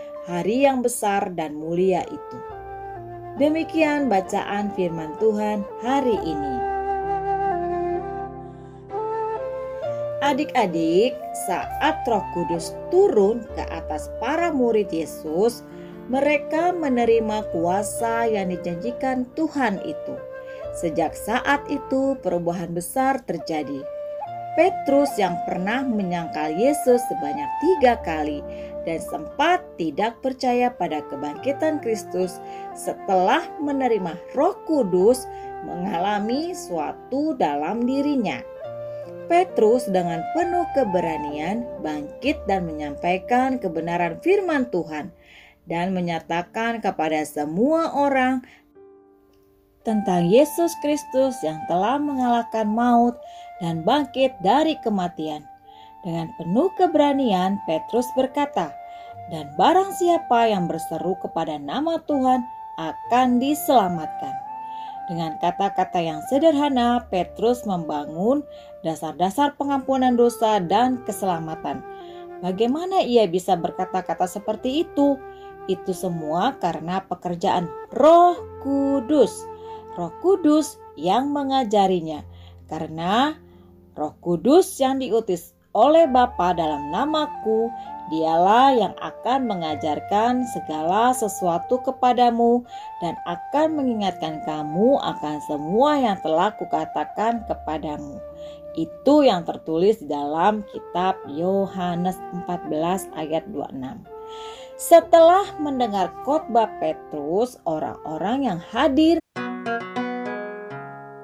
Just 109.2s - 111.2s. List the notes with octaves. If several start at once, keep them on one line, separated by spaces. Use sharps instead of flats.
F#3 B3
A#3
F#3
B3
G#3
C#3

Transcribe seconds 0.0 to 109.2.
hari yang besar dan mulia itu. Demikian bacaan firman Tuhan hari ini. Adik-adik, saat Roh Kudus turun ke atas para murid Yesus, mereka menerima kuasa yang dijanjikan Tuhan itu. Sejak saat itu, perubahan besar terjadi. Petrus yang pernah menyangkal Yesus sebanyak tiga kali dan sempat tidak percaya pada kebangkitan Kristus setelah menerima Roh Kudus, mengalami suatu dalam dirinya Petrus dengan penuh keberanian bangkit dan menyampaikan kebenaran firman Tuhan dan menyatakan kepada semua orang tentang Yesus Kristus yang telah mengalahkan maut dan bangkit dari kematian. Dengan penuh keberanian, Petrus berkata, "Dan barang siapa yang berseru kepada nama Tuhan akan diselamatkan." Dengan kata-kata yang sederhana, Petrus membangun dasar-dasar pengampunan dosa dan keselamatan. Bagaimana ia bisa berkata-kata seperti itu? Itu semua karena pekerjaan Roh Kudus. Roh Kudus yang mengajarinya. Karena Roh Kudus yang diutus oleh Bapa dalam namaku, dialah yang akan mengajarkan segala sesuatu kepadamu dan akan mengingatkan kamu akan semua yang telah kukatakan kepadamu. Itu yang tertulis dalam kitab Yohanes 14 ayat 26. Setelah mendengar khotbah Petrus, orang-orang yang hadir